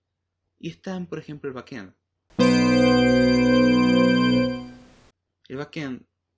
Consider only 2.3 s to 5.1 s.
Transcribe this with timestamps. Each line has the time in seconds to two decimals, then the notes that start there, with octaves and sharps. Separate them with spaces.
2.39 B1 B3 C5 G6 D7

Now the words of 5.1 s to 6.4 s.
El backend